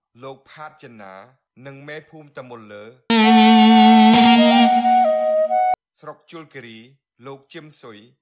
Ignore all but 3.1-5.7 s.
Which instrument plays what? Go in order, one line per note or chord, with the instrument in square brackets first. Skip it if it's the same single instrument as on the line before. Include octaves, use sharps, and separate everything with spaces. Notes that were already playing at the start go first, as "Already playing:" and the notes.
Already playing: [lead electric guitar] A3
[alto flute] F#5
F#5
[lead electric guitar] A#3 [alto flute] F#5
[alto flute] D#5
G5
F#5
F#5
D#5
F#5